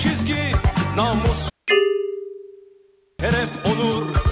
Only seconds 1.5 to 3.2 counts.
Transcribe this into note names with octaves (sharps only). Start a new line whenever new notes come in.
G4 G#4 A6 C7 D#7